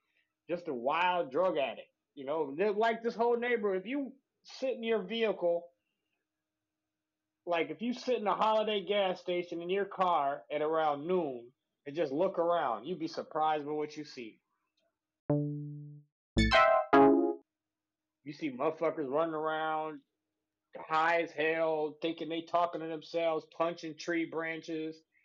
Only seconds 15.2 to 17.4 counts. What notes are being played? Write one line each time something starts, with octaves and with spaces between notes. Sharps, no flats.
D3
A#1 A2 A6 C#7
D#5 E5 F#5 G5 C6 E6
C#4 E4 F4 G#4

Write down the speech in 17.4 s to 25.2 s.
You see motherfuckers running around high as hell, thinking they talking to themselves, punching tree branches.